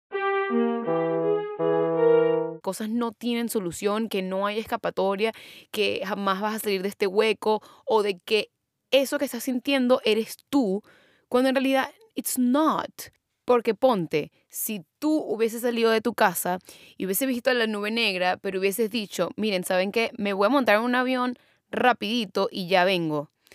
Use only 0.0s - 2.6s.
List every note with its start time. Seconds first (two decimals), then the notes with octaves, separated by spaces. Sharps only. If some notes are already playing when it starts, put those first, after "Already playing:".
0.13 G4
0.50 A#3
0.86 E3 G4
1.23 G#4
1.59 E3 G#4
1.96 A#4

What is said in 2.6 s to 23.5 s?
cosas no tienen solución, que no hay escapatoria, que jamás vas a salir de este hueco o de que eso que estás sintiendo eres tú, cuando en realidad it's not. Porque ponte, si tú hubieses salido de tu casa y hubieses visto la nube negra, pero hubieses dicho, miren, ¿saben qué? Me voy a montar en un avión rapidito y ya vengo.